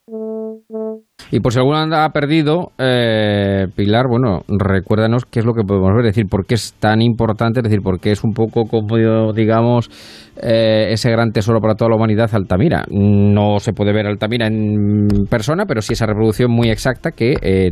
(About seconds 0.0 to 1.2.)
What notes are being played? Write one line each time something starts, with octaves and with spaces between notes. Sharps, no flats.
A3
A3